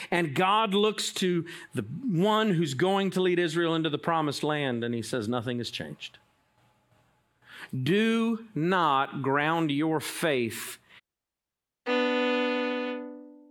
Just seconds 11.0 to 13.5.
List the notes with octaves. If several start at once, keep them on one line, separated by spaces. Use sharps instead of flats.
B3 D4